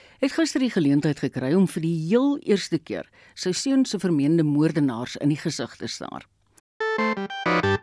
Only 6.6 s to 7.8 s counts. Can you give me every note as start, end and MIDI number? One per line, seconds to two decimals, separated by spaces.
6.80 6.96 69
6.98 7.13 57
6.98 7.13 72
7.17 7.26 55
7.30 7.43 79
7.46 7.60 53
7.46 7.60 63
7.46 7.60 66
7.46 7.60 71
7.46 7.60 73
7.46 7.60 74
7.63 7.75 43
7.63 7.75 67
7.63 7.75 81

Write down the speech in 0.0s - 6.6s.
het gister die geleentheid gekry om vir die heel eerste keer sy seun se vermeende moordenaars in die gesig te staar.